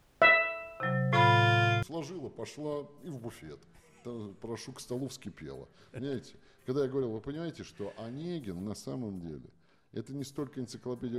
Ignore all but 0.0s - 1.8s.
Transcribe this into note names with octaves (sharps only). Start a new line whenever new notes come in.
E5
C3 F#3
A2 F4 B5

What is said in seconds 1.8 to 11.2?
Сложила, пошла и в буфет. Там, прошу, к столу вскипела. Понимаете? Когда я говорил, вы понимаете, что Онегин на самом деле это не столько энциклопедия